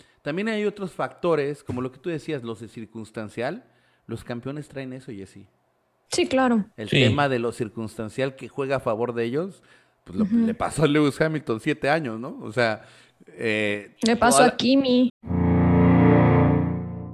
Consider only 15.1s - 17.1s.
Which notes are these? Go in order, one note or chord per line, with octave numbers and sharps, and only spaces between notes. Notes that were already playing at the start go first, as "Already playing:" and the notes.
F2 A#2 D3